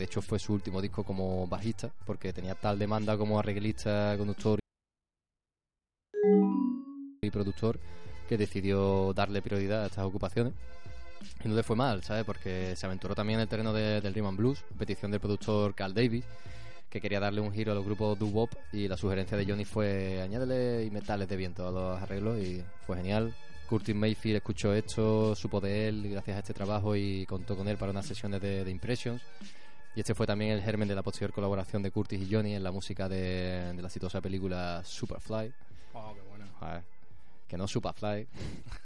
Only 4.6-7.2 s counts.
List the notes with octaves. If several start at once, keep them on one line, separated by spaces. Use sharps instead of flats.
G#4
G3
D#4
B3
C#4